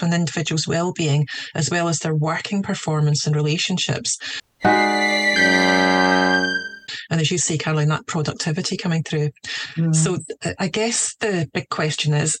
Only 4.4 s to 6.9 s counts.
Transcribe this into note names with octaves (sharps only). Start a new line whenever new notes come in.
G#3 D#4 F#4 D5 B6 C7
F#2 G6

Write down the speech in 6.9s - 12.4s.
And as you say, Caroline, that productivity coming through. Mm. So I guess the big question is,